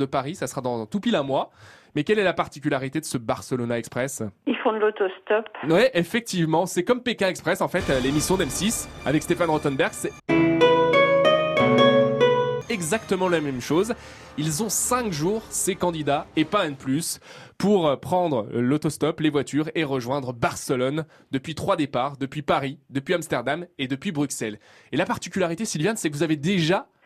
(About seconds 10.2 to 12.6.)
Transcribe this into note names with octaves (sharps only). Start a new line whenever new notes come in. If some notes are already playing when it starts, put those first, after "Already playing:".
E2 C#3 E3 G#3 E4
B4
C#5
D#5
C#2 B2 A3 C#5
C#5
B4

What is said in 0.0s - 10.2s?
Paris. Ça sera dans tout pile un mois. Mais quelle est la particularité de ce Barcelona Express? Ils font de l'autostop. Ouais, effectivement, c'est comme Pékin Express en fait, euh, l'émission d'M6 avec Stéphane Rothenberg, c'est